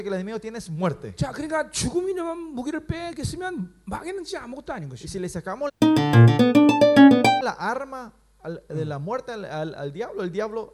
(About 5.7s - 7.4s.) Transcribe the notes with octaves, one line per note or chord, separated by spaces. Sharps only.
D#4
D3
A#2
D3
B3
D4
A5
D5
C#4
B3
G5